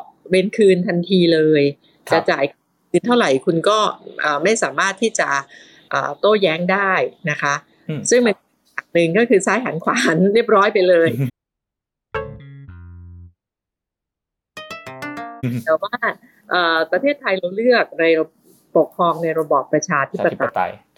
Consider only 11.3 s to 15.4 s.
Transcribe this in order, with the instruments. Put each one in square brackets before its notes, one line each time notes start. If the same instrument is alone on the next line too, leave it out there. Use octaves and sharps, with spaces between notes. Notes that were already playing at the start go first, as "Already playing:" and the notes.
[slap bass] D1 C#2 A2 [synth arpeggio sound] A4 C5 C#5
[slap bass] C#3
F2
[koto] D#5
E5
C3
D4
A#3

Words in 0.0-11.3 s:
เว้นคืนทันทีเลยจะจ่ายคืนเท่าไหร่คุณก็ไม่สามารถที่จะโต้แย้งได้นะคะซึ่งเป็นหนึ่งก็คือซ้ายหันขวาหันเรียบร้อยไปเลย